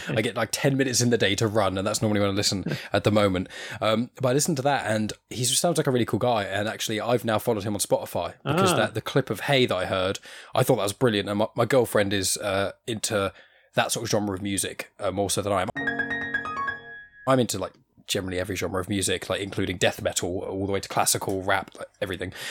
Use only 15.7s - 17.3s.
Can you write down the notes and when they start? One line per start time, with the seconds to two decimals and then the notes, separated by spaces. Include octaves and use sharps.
15.75 C#3 A#6
15.81 A#3
15.87 G#6
15.99 G#6
16.10 A#6
16.21 A#6
16.34 G#6
16.45 D#6
16.57 C#6
16.67 G#6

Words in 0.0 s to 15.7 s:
I get like 10 minutes in the day to run, and that's normally when I listen at the moment. Um, but I listened to that, and he sounds like a really cool guy. And actually, I've now followed him on Spotify because Ah. that the clip of Hey that I heard, I thought that was brilliant. And my, my girlfriend is uh, into that sort of genre of music uh, more so than I am.